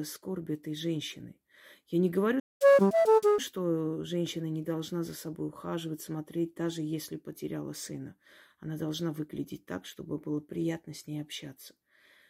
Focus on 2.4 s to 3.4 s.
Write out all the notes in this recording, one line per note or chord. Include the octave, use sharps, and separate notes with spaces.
C#5
G3
E5
A4
G#4